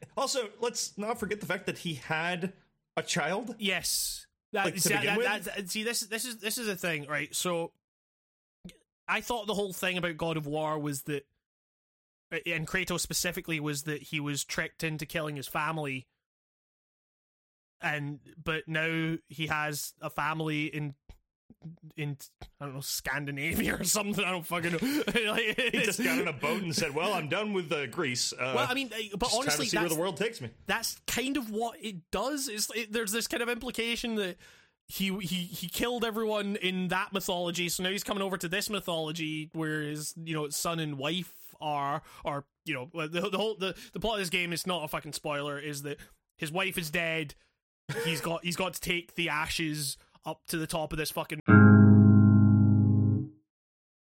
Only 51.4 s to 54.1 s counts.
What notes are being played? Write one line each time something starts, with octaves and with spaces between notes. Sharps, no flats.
C2 G#2